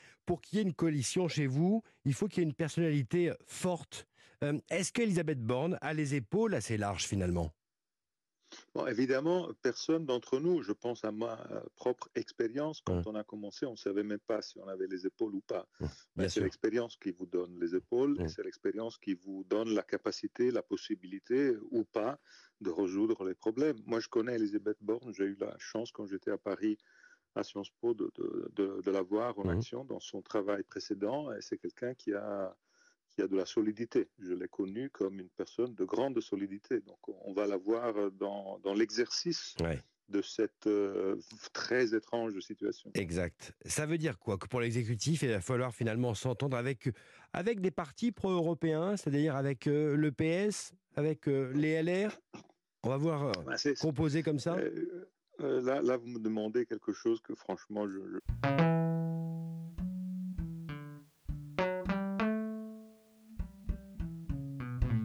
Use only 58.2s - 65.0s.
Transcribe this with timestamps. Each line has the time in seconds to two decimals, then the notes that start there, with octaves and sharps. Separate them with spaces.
58.29 B2
58.43 C#3
58.58 E3
59.78 F#3
60.38 E3
60.69 D3
61.29 D3
61.58 F#3
61.85 F#3
61.89 G3
62.19 A3
63.39 G3
63.69 G3
64.00 E3
64.29 C#3
64.60 B2
64.82 B2
64.90 A2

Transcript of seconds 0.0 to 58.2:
Pour qu'il y ait une coalition chez vous, il faut qu'il y ait une personnalité forte. Euh, est-ce qu'Elisabeth Borne a les épaules assez larges finalement? Bon, évidemment, personne d'entre nous, je pense à ma euh, propre expérience, quand on a commencé, on ne savait même pas si on avait les épaules ou pas. c'est l'expérience qui vous donne les épaules, et c'est l'expérience qui vous donne la capacité, la possibilité ou pas de résoudre les problèmes. Moi, je connais Elisabeth Borne, j'ai eu la chance quand j'étais à Paris à Sciences Po de, de la voir en action dans son travail précédent, et c'est quelqu'un qui a qui a de la solidité. Je l'ai connu comme une personne de grande solidité. Donc on va la voir dans, dans l'exercice de cette euh, très étrange situation. Exact. Ça veut dire quoi? Que pour l'exécutif, il va falloir finalement s'entendre avec, avec des partis pro-européens, c'est-à-dire avec euh, le PS, avec euh, les LR on va voir bah, composer comme ça? Euh, là, là, vous me demandez quelque chose que franchement, je.